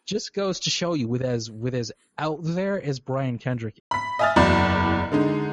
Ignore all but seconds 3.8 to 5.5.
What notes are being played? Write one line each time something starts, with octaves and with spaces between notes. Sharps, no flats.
B5 B6
D#5 E5 G#5 D#6 F6 A6
F#1 E2 F#4 D5 B5 E7
D3 G#3 D#4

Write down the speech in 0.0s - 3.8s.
just goes to show you with as, with as out there as Brian Kendrick